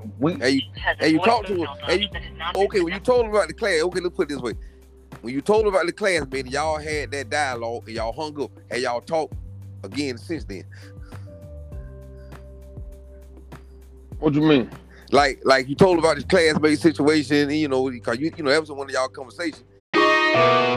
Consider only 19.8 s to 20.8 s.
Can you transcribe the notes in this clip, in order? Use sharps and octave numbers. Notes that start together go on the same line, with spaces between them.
D#4 F4 G#4 D#5 C6 C#6 D#6
B2 A#3 B4 E5 D6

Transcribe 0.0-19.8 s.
We Hey, you, Has Hey, you talk to voicemail her. box Hey, you- that is not okay, when you told her about the class, okay, let's put it this way. When you told about the classmate, and y'all had that dialogue and y'all hung up and y'all talked again since then. what you mean? Like, like you told about this classmate situation, and, you know, because you, you know, that was one of y'all conversations.